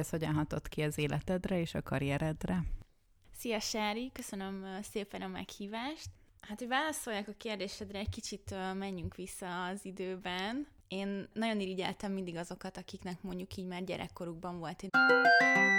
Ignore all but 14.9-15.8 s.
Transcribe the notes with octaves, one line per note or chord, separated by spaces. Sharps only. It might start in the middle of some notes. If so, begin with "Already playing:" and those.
C4 F6
B4
F5 G6
C4 B6
G3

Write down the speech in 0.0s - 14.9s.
ez hogyan hatott ki az életedre és a karrieredre. Szia Sári, köszönöm szépen a meghívást. Hát, hogy válaszoljak a kérdésedre, egy kicsit menjünk vissza az időben. Én nagyon irigyeltem mindig azokat, akiknek mondjuk így már gyerekkorukban volt egy